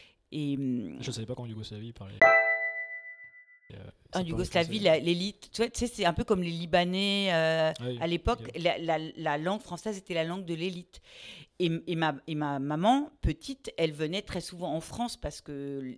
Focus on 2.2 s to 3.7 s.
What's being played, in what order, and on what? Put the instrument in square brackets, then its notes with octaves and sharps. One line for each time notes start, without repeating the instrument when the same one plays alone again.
[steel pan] E5 G5 E6 [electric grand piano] B6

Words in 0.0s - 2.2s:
Et, hum, je ne savais pas qu'en Yougoslavie, parlait.